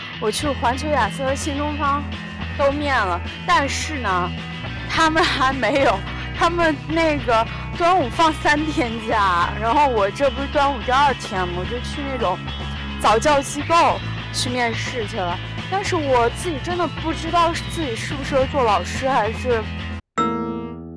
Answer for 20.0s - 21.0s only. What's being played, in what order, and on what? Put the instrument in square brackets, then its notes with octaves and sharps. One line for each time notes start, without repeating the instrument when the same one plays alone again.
[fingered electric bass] E2 [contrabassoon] A2 [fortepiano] A#3 [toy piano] E6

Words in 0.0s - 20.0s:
我去环球雅思和新东方都面了，但是呢，他们还没有，他们那个端午放三天假，然后我这不是端午第二天嘛，我就去那种早教机构去面试去了。但是我自己真的不知道自己适不适合做老师还是